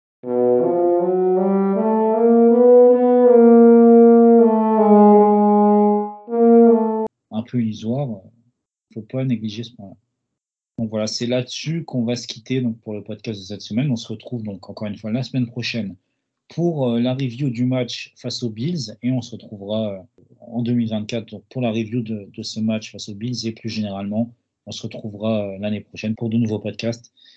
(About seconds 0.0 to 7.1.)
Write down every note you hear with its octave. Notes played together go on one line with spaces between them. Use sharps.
B2
F3
F#3
G3
A3
A#3
B3
B3
A#3
A3
G#3
G#3
A#3
A3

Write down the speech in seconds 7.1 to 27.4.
un peu illusoire, il faut pas négliger ce point-là. Donc voilà, c'est là-dessus qu'on va se quitter donc pour le podcast de cette semaine. On se retrouve donc encore une fois la semaine prochaine pour euh, la review du match face aux Bills et on se retrouvera euh, en 2024 pour la review de, ce match face aux Bills et plus généralement, on se retrouvera euh, l'année prochaine pour de nouveaux podcasts